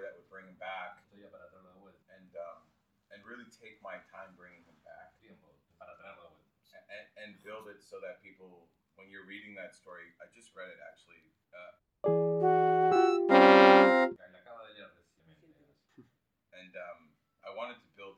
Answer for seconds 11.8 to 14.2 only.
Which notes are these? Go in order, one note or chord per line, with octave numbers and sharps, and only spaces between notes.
E3 G#4 D5
F#4
F4 G4 E6
G3 C4 C#4 F5 A#5